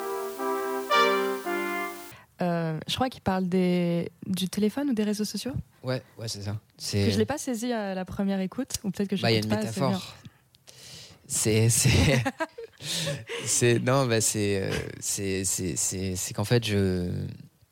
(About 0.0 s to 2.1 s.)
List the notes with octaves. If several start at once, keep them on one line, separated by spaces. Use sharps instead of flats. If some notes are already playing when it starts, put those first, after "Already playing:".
Already playing: A#3 E4 G4
C4 E4 G4
G3 C4 G4 A#4 D5
G3 D4 F4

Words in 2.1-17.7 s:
Euh, je crois qu'il parle des, du téléphone ou des réseaux sociaux. Ouais, ouais, c'est ça. Que C'est, je l'ai pas saisi à la première écoute, ou peut-être que je bah, il y a une pas métaphore. C'est, c'est, c'est, non, bah, c'est, c'est, c'est, c'est, qu'en fait, je,